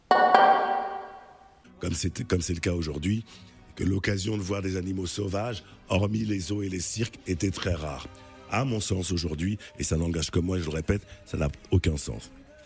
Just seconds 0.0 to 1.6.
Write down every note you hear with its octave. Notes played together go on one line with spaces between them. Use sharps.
F#4
G4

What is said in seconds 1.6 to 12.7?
comme c'est comme c'est le cas aujourd'hui, que l'occasion de voir des animaux sauvages, hormis les zoos et les cirques, était très rare. À mon sens aujourd'hui, et ça n'engage que moi, je le répète, ça n'a aucun sens.